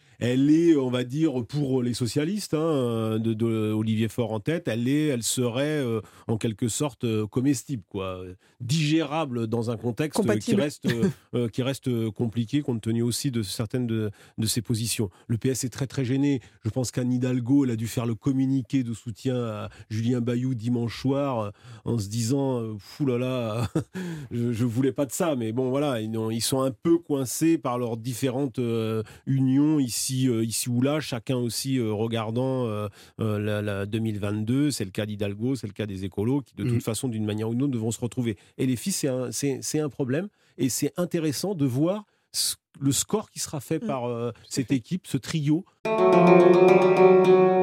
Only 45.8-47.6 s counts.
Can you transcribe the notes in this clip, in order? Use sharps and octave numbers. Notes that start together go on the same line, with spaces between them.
A3
F#3
F3
F#3
F#3
F#3
G3
G3
F#3
F#3